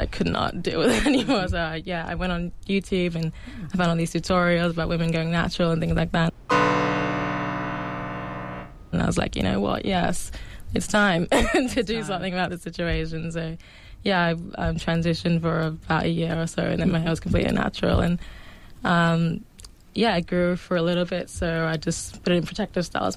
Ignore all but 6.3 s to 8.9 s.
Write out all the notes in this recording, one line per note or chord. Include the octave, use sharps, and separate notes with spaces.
B1 D3 B4 C6 D#6